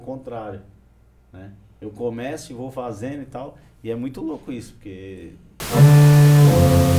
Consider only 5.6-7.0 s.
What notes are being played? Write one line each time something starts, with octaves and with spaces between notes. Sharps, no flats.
D3
F#1 F2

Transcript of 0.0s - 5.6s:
contrário. Né? Eu começo e vou fazendo e tal. E é muito louco isso, porque